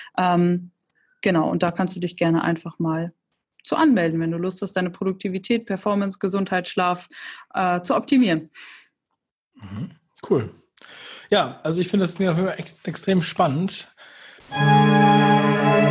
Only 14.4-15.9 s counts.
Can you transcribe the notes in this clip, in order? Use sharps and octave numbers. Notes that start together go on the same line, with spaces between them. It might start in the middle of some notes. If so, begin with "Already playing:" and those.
D3 G#3 G#5
E5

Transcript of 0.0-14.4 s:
Ähm, genau, und da kannst du dich gerne einfach mal zu anmelden, wenn du Lust hast, deine Produktivität, Performance, Gesundheit, Schlaf äh, zu optimieren. Mhm. Cool. Ja, also ich finde das ex extrem spannend.